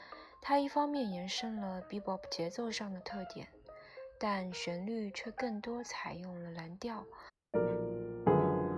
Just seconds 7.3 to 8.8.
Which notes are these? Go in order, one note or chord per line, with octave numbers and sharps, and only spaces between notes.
B1 A#2 F3 A#4 D5
G#1 F#2 D3 F3 G#4 B4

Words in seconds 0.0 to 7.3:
它一方面延伸了 bebop 节奏上的特点。但旋律却更多采用了蓝调